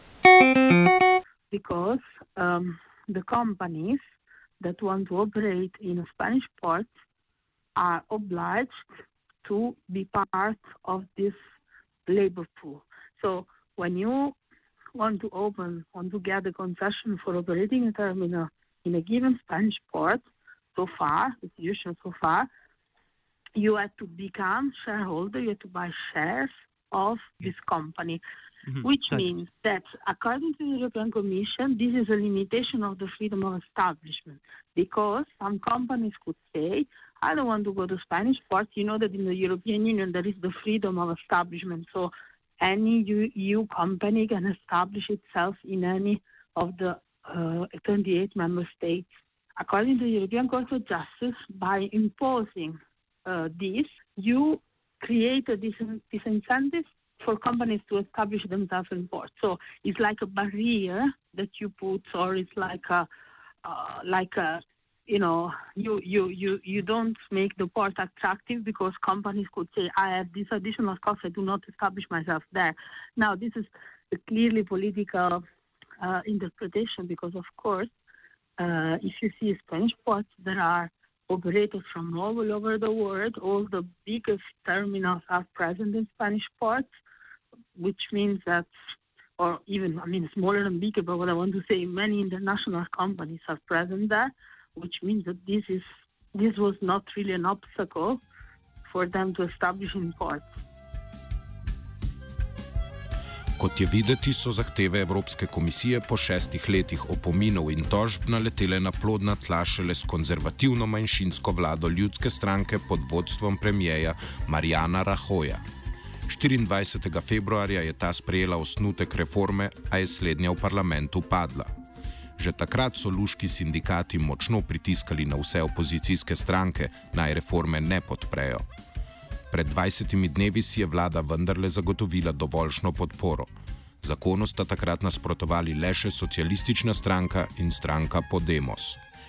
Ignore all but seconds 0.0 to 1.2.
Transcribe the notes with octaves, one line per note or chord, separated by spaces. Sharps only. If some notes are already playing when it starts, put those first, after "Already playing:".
F#4
C4
C4
F3
F#4
F#4